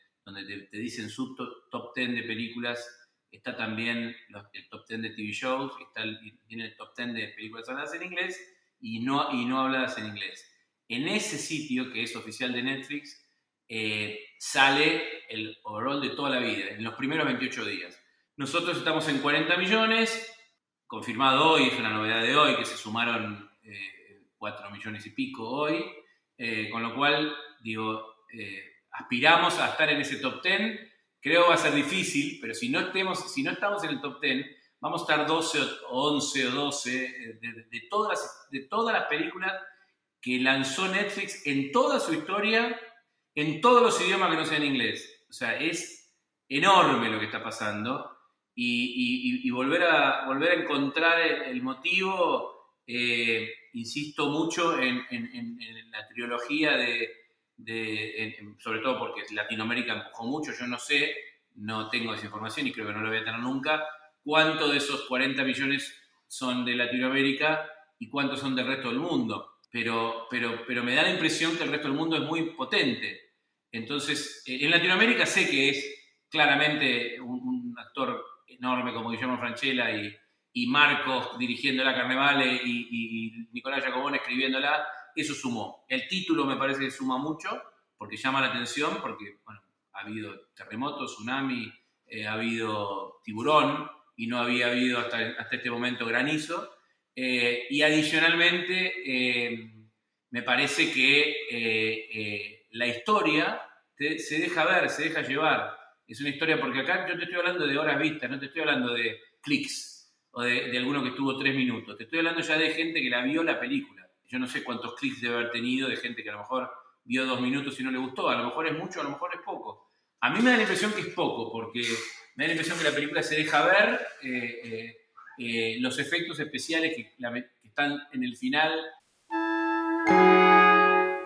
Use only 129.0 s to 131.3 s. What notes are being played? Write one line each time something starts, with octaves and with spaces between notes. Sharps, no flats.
E4 A5
F#3 G#4 F#5 G#5 C7